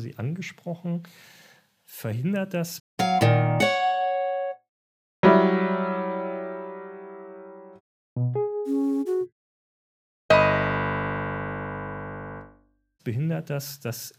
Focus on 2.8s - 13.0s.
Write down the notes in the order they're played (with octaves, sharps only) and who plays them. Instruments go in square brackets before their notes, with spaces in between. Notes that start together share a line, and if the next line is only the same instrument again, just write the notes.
[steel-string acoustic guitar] F#3 F5
A#2 D#3
C#5 F#5
[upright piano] F#3 G3 E4
[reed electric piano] B2
G#4
[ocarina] C#4
F#4
[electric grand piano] G1 B5 [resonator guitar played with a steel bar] D#5